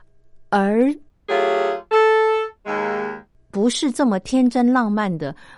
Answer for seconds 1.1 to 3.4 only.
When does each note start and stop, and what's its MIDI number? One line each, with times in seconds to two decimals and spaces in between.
1.28 1.73 54
1.28 1.73 57
1.28 1.73 65
1.28 1.73 67
1.28 1.73 68
1.91 2.43 69
2.66 3.15 39
2.66 3.15 56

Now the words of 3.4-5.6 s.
不是这么天真浪漫的，